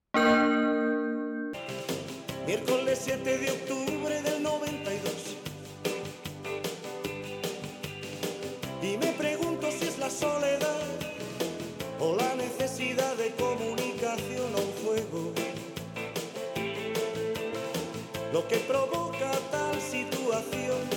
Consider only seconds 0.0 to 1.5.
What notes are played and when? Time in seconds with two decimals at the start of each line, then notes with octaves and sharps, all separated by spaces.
0.14 A#3 D4 A#4 G6